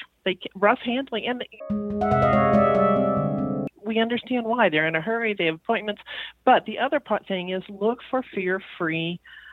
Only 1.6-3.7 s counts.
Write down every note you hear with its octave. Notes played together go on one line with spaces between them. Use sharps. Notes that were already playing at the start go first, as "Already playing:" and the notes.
Already playing: C#5 D#5
G#3
G#3
E5 F#5
C3 E5 F#5
D#5 F5
G#3 C#5 D#5
G#3 D5 E5
G3 D5 E5
C4
D3
C4